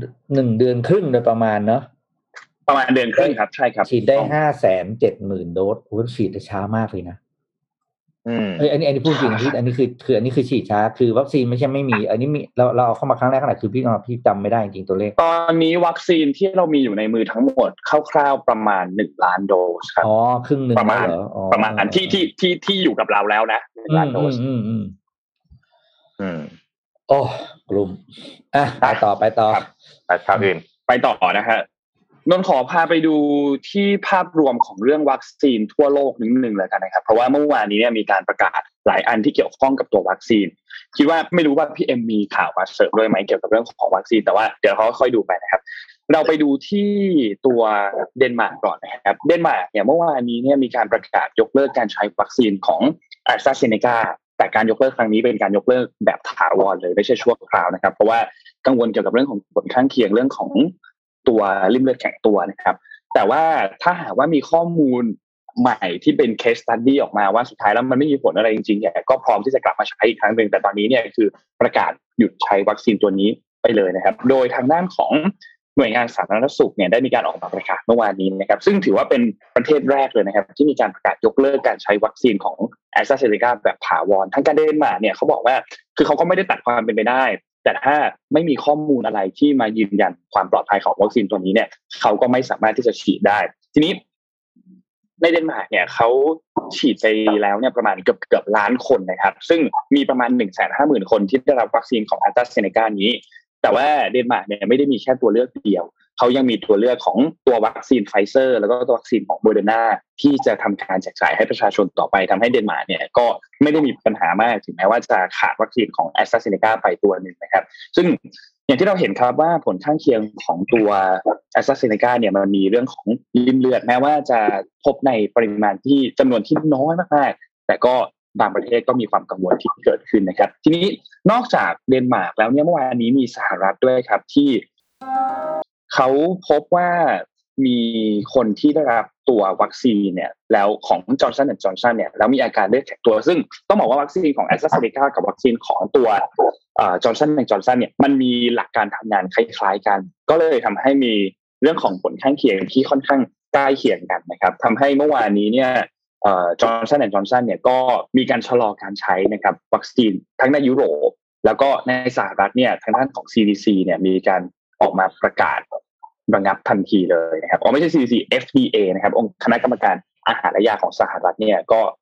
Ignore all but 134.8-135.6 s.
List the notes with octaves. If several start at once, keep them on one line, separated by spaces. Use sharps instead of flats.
C4
C#4
C3 D#4
E3